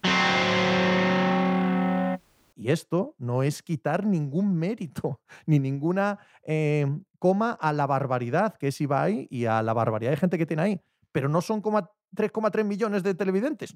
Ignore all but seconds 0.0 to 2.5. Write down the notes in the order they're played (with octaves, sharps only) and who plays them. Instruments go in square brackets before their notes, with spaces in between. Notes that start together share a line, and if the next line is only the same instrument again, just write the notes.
[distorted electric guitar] F#3 C4